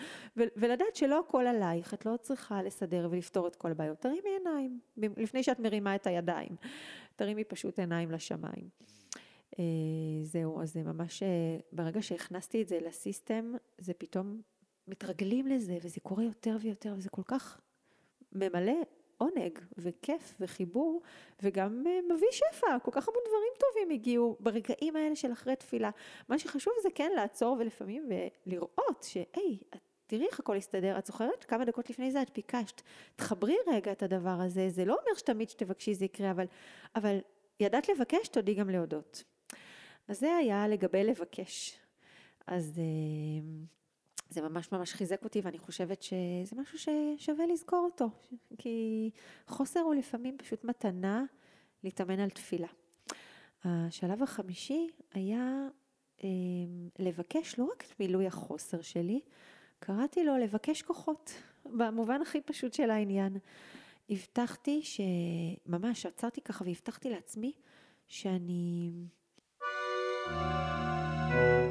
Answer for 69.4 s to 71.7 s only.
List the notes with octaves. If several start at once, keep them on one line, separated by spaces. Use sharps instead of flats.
F#4 B4 D5 F#5 C7
D#2 F4 C#5 F#5 E6
B2 B4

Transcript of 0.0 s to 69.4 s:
ולדעת שלא הכל עלייך, את לא צריכה לסדר ולפתור את כל הבעיות. תרימי עיניים, לפני שאת מרימה את הידיים. תרימי פשוט עיניים לשמיים. אה, זהו, אז זה ממש, אה, ברגע שהכנסתי את זה לסיסטם, זה פתאום מתרגלים לזה, וזה קורה יותר ויותר, וזה כל כך ממלא עונג וכיף וחיבור, וגם אה, מביא שפע, כל כך המון דברים טובים הגיעו ברגעים האלה של אחרי תפילה. מה שחשוב זה כן לעצור ולפעמים ולראות שהי, תראי איך הכל יסתדר, את זוכרת? כמה דקות לפני זה את ביקשת, תחברי רגע את הדבר הזה, זה לא אומר שתמיד שתבקשי זה יקרה, אבל, אבל ידעת לבקש, תודי גם להודות. אז זה היה לגבי לבקש. אז... זה ממש ממש חיזק אותי ואני חושבת שזה משהו ששווה לזכור אותו, כי חוסר הוא לפעמים פשוט מתנה להתאמן על תפילה. השלב החמישי היה אה, לבקש לא רק את מילוי החוסר שלי, קראתי לו לבקש כוחות, במובן הכי פשוט של העניין. הבטחתי שממש עצרתי ככה והבטחתי לעצמי שאני